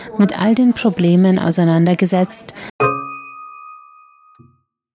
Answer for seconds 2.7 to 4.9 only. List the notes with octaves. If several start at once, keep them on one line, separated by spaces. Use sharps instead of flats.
C#3 C5 D6 D#6 D#7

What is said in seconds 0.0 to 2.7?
mit all den Problemen auseinandergesetzt,